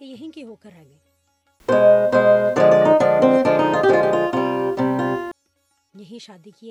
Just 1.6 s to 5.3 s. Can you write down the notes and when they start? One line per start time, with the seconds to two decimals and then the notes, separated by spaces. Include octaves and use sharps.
1.68 B2 G#3 C5
2.12 B2 G#3 C5
2.56 D3 F3 G#3 D5
2.71 D5
2.85 D#4
3.00 D3 F3 G#3 D4
3.22 C4
3.45 D3 F3 G#3 D4
3.59 D#4
3.73 F4
3.83 G4
3.89 D3 F3 G#3 F4
4.03 G4
4.13 F4
4.33 C3 G3 F4
4.77 C3 G3
4.99 F4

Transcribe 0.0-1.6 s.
یہیں کی ہو کر رہ گئی۔